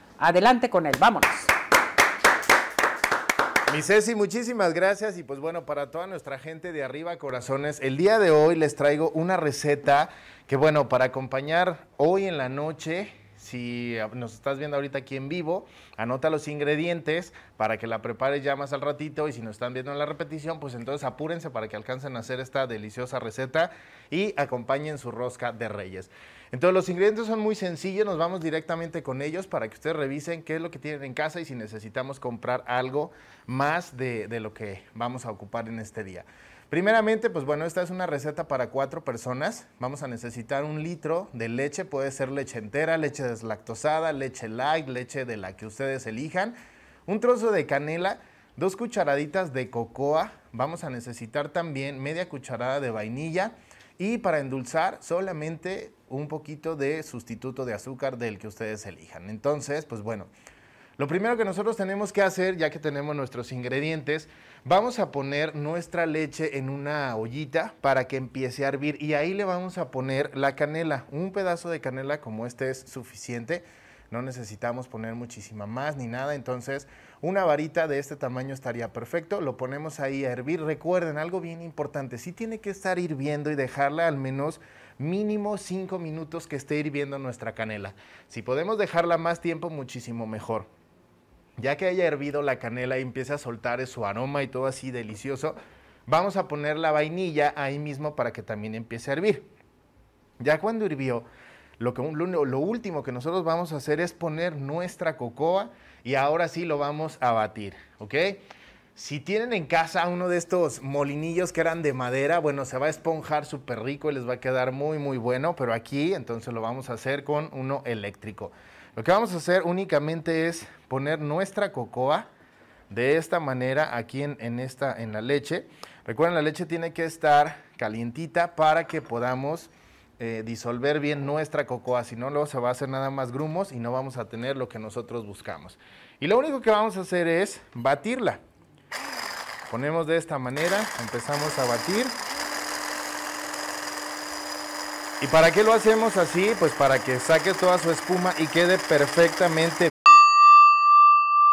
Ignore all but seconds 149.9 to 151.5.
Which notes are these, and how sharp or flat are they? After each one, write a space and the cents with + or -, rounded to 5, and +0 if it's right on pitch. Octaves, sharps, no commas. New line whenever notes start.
D6 +5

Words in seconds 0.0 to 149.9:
Adelante con él, vámonos. Mi Ceci, muchísimas gracias y pues bueno, para toda nuestra gente de arriba corazones, el día de hoy les traigo una receta que bueno, para acompañar hoy en la noche si nos estás viendo ahorita aquí en vivo, anota los ingredientes para que la prepares ya más al ratito y si nos están viendo en la repetición, pues entonces apúrense para que alcancen a hacer esta deliciosa receta y acompañen su rosca de reyes. Entonces los ingredientes son muy sencillos, nos vamos directamente con ellos para que ustedes revisen qué es lo que tienen en casa y si necesitamos comprar algo más de, de lo que vamos a ocupar en este día. Primeramente, pues bueno, esta es una receta para cuatro personas. Vamos a necesitar un litro de leche, puede ser leche entera, leche deslactosada, leche light, leche de la que ustedes elijan. Un trozo de canela, dos cucharaditas de cocoa. Vamos a necesitar también media cucharada de vainilla. Y para endulzar, solamente un poquito de sustituto de azúcar del que ustedes elijan. Entonces, pues bueno, lo primero que nosotros tenemos que hacer, ya que tenemos nuestros ingredientes, vamos a poner nuestra leche en una ollita para que empiece a hervir y ahí le vamos a poner la canela. Un pedazo de canela como este es suficiente. No necesitamos poner muchísima más ni nada, entonces una varita de este tamaño estaría perfecto. Lo ponemos ahí a hervir. Recuerden algo bien importante, sí tiene que estar hirviendo y dejarla al menos mínimo 5 minutos que esté hirviendo nuestra canela. Si podemos dejarla más tiempo, muchísimo mejor. Ya que haya hervido la canela y empiece a soltar su aroma y todo así delicioso, vamos a poner la vainilla ahí mismo para que también empiece a hervir. Ya cuando hirvió, lo, que, lo, último que nosotros vamos a hacer es poner nuestra cocoa y ahora sí lo vamos a batir, ¿ok? Si tienen en casa uno de estos molinillos que eran de madera, bueno, se va a esponjar súper rico y les va a quedar muy, muy bueno, pero aquí entonces lo vamos a hacer con uno eléctrico. Lo que vamos a hacer únicamente es poner nuestra cocoa de esta manera aquí en, esta, en la leche. Recuerden, la leche tiene que estar calientita para que podamos eh, disolver bien nuestra cocoa, si no luego se va a hacer nada más grumos y no vamos a tener lo que nosotros buscamos. Y lo único que vamos a hacer es batirla. Ponemos de esta manera, empezamos a batir. ¿Y para qué lo hacemos así? Pues para que saque toda su espuma y quede perfectamente